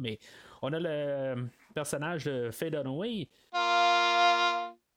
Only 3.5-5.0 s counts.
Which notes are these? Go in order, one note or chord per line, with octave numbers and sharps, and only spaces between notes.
A#3 F4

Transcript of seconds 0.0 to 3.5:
mais on a le personnage de Faye Dunaway.